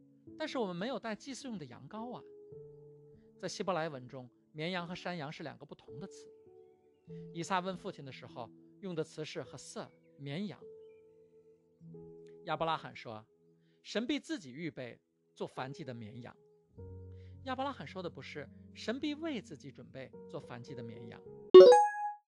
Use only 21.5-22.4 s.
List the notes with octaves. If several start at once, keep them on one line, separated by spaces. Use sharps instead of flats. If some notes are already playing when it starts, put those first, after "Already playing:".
F#4
C#5
B4
G#5